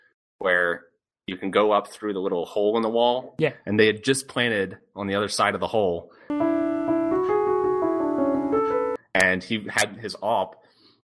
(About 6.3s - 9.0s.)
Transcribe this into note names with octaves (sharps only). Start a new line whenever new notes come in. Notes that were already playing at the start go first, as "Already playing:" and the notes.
Already playing: D4
E4
E4
F#4
G#4
F#4
F#4
E4
D4
C#4
C#4
A4
B4